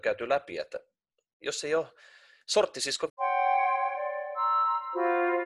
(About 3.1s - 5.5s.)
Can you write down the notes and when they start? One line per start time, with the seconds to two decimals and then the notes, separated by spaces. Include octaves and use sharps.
3.18 C#5 F#5 G5 C6
3.97 D5
4.36 A#5 C6 E6
4.95 F4 F#4 C5 B5